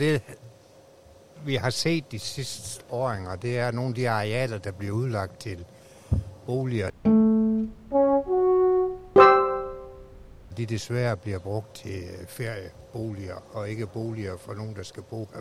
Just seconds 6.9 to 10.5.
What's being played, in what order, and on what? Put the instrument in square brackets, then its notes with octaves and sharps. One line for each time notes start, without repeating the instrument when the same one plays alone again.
[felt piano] A3
[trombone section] C#4
F#4
[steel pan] G4 C5 E6